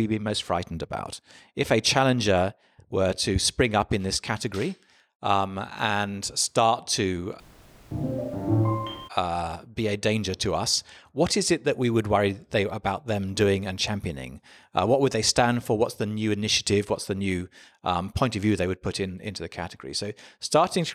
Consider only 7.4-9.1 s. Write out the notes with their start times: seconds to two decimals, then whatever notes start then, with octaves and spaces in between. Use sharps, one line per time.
7.91 B1
8.03 C4
8.18 D5
8.33 G2
8.47 A2
8.65 C6
8.87 G7